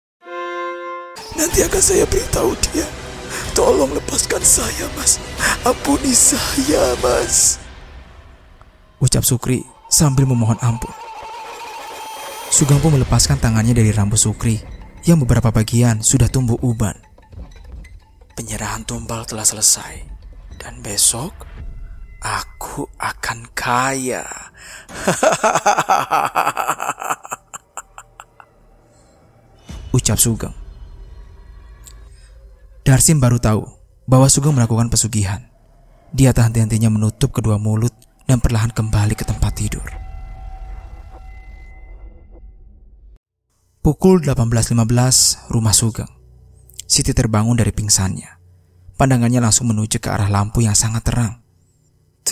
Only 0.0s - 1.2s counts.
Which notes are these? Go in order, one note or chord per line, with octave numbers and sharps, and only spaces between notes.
F4 C5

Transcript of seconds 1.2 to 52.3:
nanti akan saya beritahu dia. Tolong lepaskan saya mas, ampuni saya mas. Ucap Sukri sambil memohon ampun. Sugeng melepaskan tangannya dari rambut Sukri yang beberapa bagian sudah tumbuh uban. Penyerahan tumbal telah selesai dan besok Aku akan kaya. Ucap Sugeng. Darsim baru tahu bahwa Sugeng melakukan pesugihan. Dia tak henti-hentinya menutup kedua mulut dan perlahan kembali ke tempat tidur. Pukul 18.15, rumah Sugeng. Siti terbangun dari pingsannya. Pandangannya langsung menuju ke arah lampu yang sangat terang.